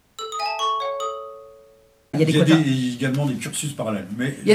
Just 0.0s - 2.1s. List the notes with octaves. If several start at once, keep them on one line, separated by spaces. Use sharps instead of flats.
A4 E6
D#6
E5 G#5
A5
A4 C#6
C#5 F#5
A4 D#6